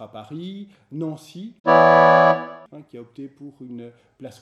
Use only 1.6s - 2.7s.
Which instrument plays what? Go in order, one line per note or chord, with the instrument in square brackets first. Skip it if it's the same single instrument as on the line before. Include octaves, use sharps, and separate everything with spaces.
[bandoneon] E3 B3 E4 C#5 D5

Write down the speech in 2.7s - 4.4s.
hein, qui a opté pour une place